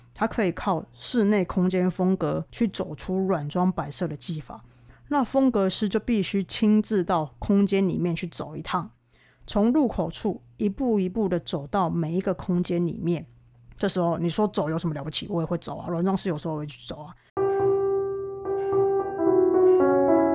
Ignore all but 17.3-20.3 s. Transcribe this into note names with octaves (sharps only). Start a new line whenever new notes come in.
G4
G4
G4
G4
G4
E4
F#4
F#4
C#4
E4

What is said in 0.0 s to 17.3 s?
他可以靠室内空间风格去走出软装摆设的技法，那风格师就必须亲自到空间里面去走一趟，从入口处一步一步的走到每一个空间里面。这时候你说走有什么了不起？我也会走啊，软装师有时候会去走啊。